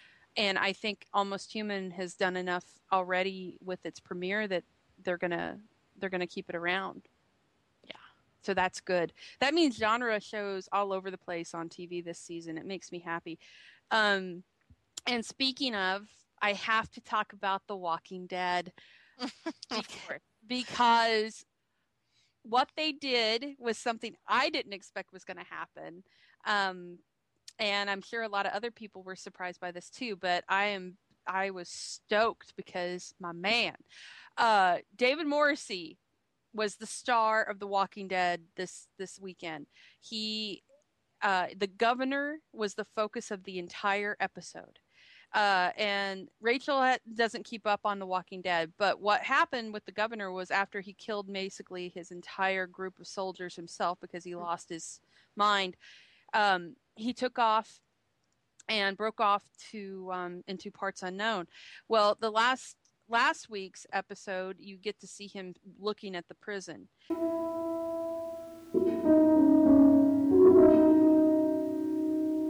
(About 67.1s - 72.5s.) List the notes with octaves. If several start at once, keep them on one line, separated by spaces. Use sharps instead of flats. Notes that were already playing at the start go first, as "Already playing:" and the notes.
Already playing: E4
E4
D#4
C#4
C#4
F#4
E4
D#4